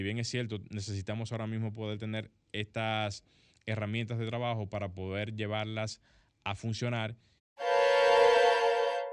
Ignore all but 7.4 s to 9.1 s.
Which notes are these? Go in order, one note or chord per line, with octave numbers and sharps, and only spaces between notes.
A#4 B4 C#5 F5 A5 G6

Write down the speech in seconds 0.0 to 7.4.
bien es cierto, necesitamos ahora mismo poder tener estas herramientas de trabajo para poder llevarlas a funcionar